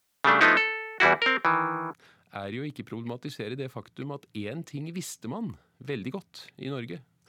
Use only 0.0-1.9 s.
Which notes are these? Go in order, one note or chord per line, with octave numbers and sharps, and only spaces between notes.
C#3 G3 A3 D4
F3 A3 B3 D#4 E4
A4
E2 E3 G3 E4 F#4
C4 A#4
D#3 E3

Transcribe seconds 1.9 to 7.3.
er jo ikke problematisere det faktum at én ting visste man veldig godt i Norge.